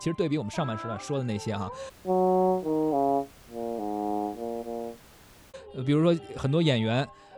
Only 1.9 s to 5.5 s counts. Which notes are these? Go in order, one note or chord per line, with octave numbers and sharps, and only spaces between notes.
F#3
D#3
C#3
A#2
G#2
A#2
A#2